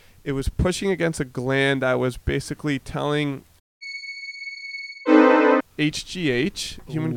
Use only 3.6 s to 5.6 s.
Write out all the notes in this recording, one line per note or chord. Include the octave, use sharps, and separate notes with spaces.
C#7
C4 D4 D#4 A4 B4 C5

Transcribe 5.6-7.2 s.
HGH, human Ooh.